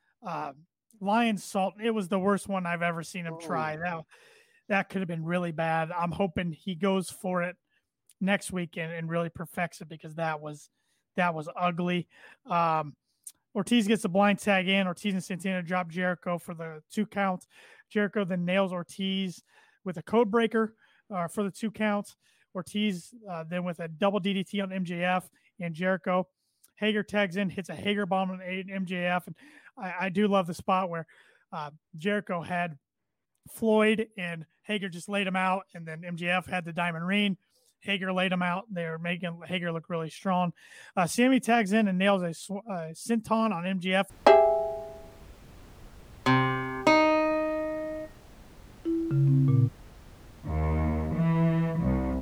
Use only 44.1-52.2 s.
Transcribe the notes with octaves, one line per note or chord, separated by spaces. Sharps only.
G4 G#4 E5
C3
D#4
E4
C#3
C4
A#2
D#2
E3
C2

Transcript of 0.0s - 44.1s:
uh, Lionsault. It was the worst one I've ever seen him try. Oh. That that could have been really bad. I'm hoping he goes for it next week and, and really perfects it because that was that was ugly. Um, Ortiz gets a blind tag in. Ortiz and Santana drop Jericho for the two counts. Jericho then nails Ortiz with a code breaker uh, for the two counts. Ortiz uh, then with a double DDT on MJF and Jericho. Hager tags in, hits a Hager bomb on MJF. And I, I do love the spot where uh, Jericho had Floyd and Hager just laid him out. And then MJF had the diamond ring. Hager laid him out. They're making Hager look really strong. Uh, Sammy tags in and nails a, a senton on MJF.